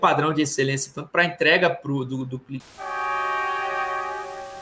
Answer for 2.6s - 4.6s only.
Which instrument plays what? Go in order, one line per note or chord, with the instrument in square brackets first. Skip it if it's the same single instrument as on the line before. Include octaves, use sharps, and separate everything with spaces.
[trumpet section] F#4 G4 C#5 D#5 G5 G#5